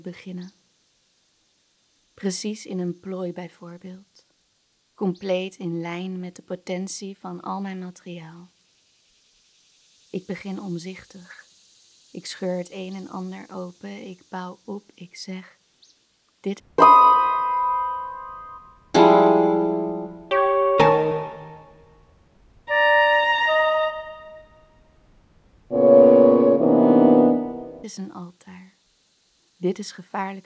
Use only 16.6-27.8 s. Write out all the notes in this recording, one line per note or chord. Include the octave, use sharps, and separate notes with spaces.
C5 B5 D#6
F3 G3 G#3 E4
G4 C#5
D#3 A#4 G#5 A5
D5 A#5
D#5
A#2 C#3 B3 C#5
C3 E3 A#3 B3 D4 D#4